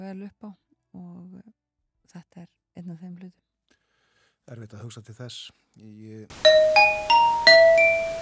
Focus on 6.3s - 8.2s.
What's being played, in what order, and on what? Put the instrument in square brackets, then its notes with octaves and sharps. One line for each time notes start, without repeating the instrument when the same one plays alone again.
[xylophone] D#5
G#5
A#5
E5
D7